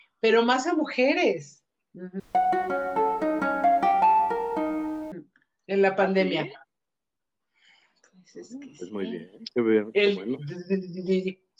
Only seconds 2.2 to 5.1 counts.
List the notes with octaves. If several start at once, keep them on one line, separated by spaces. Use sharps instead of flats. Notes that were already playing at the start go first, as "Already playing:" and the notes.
F#5
F#4
C#4
A4
D#4
C#4
F5
G4
A5
A#4
D#4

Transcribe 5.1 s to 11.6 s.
en la pandemia. Pues es que Es sí. muy bien. Qué bien, qué El- bueno.